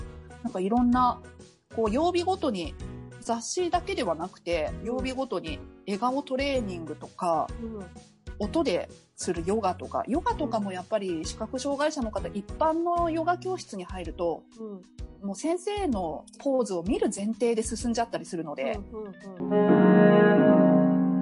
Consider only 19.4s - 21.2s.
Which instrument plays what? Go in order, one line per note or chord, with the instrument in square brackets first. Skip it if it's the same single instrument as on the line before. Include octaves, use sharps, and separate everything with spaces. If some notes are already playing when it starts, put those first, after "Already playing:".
Already playing: [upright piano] C#3 F#3 C4 F4 G#4
[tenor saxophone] G#3
[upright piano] D#3 F#3 A#3 F4
D#3 F#3 C4 F#4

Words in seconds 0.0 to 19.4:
なんかいろんな、こう曜日ごとに、雑誌だけではなくて、曜日ごとに笑顔トレーニングとか、うん。音でするヨガとか、ヨガとかもやっぱり視覚障害者の方、一般のヨガ教室に入ると、うんもう先生のポーズを見る前提で進んじゃったりするので、うんうんうん